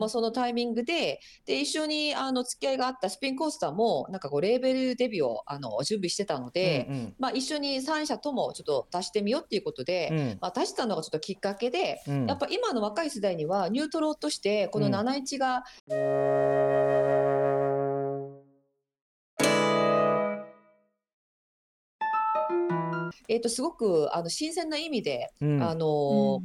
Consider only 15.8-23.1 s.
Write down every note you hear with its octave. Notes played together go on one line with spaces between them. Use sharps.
C#3 D#5
D3 E3 G#3 E4 D5 D#5
A5
E6
D#5
F4
E3
F6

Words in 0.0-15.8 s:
まあ、そのタイミングでで一緒にあの付き合いがあったスピンコースターもなんかこうレーベルデビューをあの準備してたので、うんうん。まあ、一緒に3社ともちょっと出してみようっていうことで、うん。まあ、出したのがちょっときっかけで、うん。やっぱ今の若い世代にはニュートロとしてこのうん。71が、